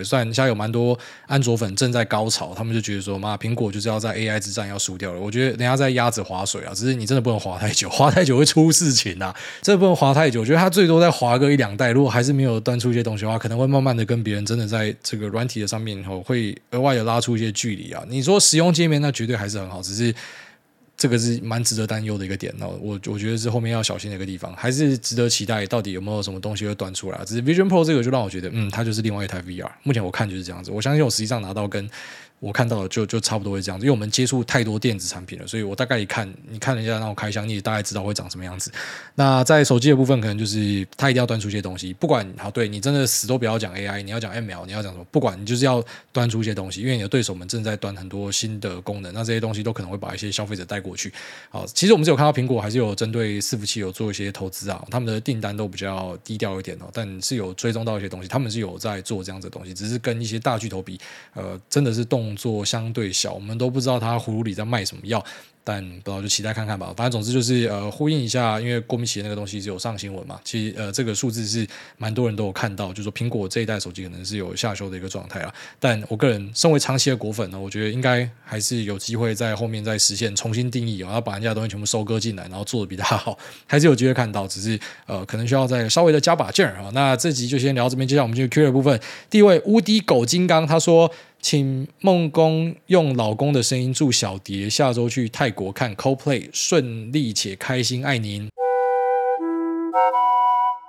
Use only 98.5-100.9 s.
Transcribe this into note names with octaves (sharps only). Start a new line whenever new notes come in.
B4 G5
E4
C5 F#5 A#5 E6
F#5 B5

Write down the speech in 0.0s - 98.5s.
虽然现在有蛮多安卓粉正在高潮，他们就觉得说，妈，苹果就是要在 AI 之战要输掉了。我觉得人家在鸭子划水啊，只是你真的不能划太久，划太久会出事情啊。这不能划太久，我觉得它最多再划个一两代，如果还是没有端出一些东西的话，可能会慢慢的跟别人真的在这个软体的上面以后会额外的拉出一些距离啊。你说使用界面，那绝对还是很好，只是。这个是蛮值得担忧的一个点，那我我觉得是后面要小心的一个地方，还是值得期待。到底有没有什么东西会端出来？只是 Vision Pro 这个就让我觉得，嗯，它就是另外一台 VR。目前我看就是这样子，我相信我实际上拿到跟。我看到的就就差不多会这样子，因为我们接触太多电子产品了，所以我大概一看，你看人家那种开箱，你也大概知道会长什么样子。那在手机的部分，可能就是它一定要端出一些东西，不管好，对你真的死都不要讲 AI，你要讲 ML，你要讲什么，不管你就是要端出一些东西，因为你的对手们正在端很多新的功能，那这些东西都可能会把一些消费者带过去。好，其实我们是有看到苹果还是有针对伺服器有做一些投资啊，他们的订单都比较低调一点哦，但是有追踪到一些东西，他们是有在做这样子的东西，只是跟一些大巨头比，呃，真的是动动作相对小，我们都不知道他葫芦里在卖什么药。但不知道就期待看看吧，反正总之就是呃呼应一下，因为郭明奇那个东西是有上新闻嘛，其实呃这个数字是蛮多人都有看到，就是说苹果这一代手机可能是有下修的一个状态啊。但我个人身为长期的果粉呢，我觉得应该还是有机会在后面再实现重新定义，然后把人家的东西全部收割进来，然后做的比他好，还是有机会看到，只是呃可能需要再稍微的加把劲儿啊。那这集就先聊到这边，接下来我们进入 Q 的部分。第一位无敌狗金刚他说。请梦工用老公的声音祝小蝶下周去泰国国看 Coldplay 顺利且开心，爱您。